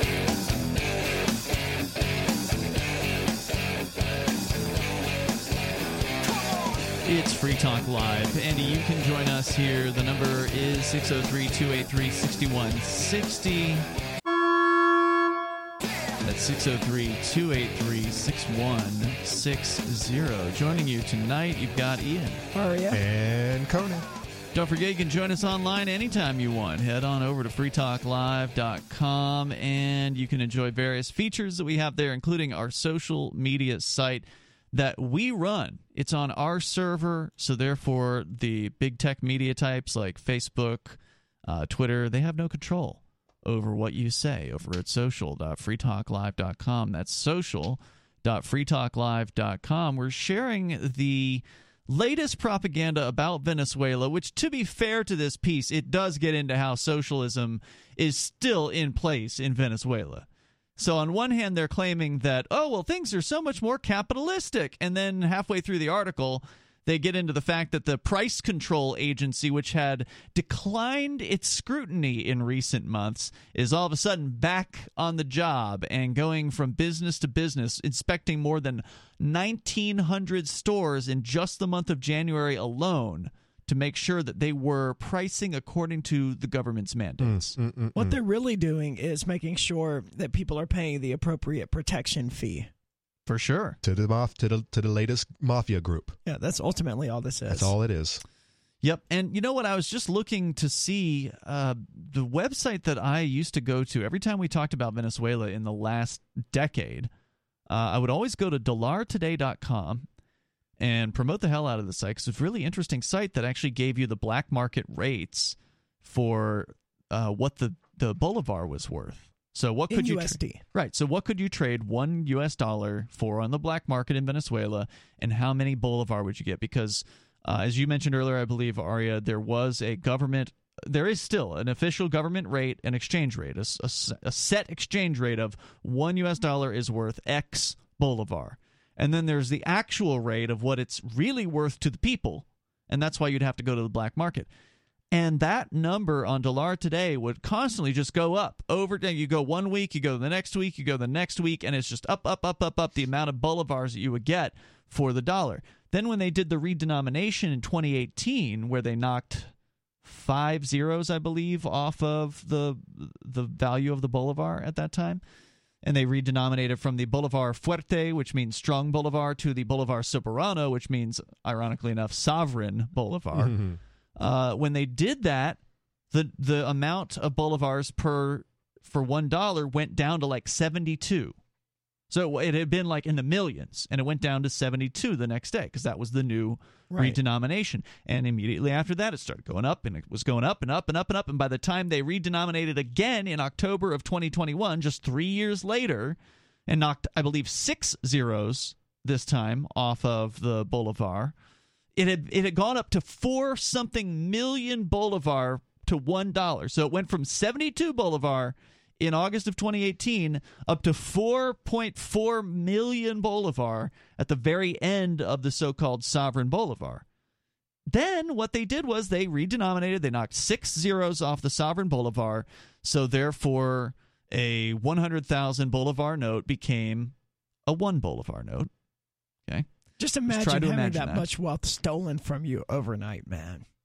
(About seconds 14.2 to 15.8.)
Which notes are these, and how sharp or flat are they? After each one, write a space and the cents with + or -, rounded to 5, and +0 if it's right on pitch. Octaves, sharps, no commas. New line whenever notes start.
F4 -40 C#6 +0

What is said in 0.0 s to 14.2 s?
It's Free Talk Live. Andy, you can join us here. The number is 603 283 6160.